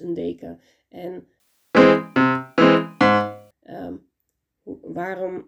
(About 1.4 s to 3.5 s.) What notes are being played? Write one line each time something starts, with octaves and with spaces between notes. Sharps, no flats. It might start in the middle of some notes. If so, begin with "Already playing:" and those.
E3 G#3 C4
C3
E3 G#3 C4
G#2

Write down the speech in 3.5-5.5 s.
um, waarom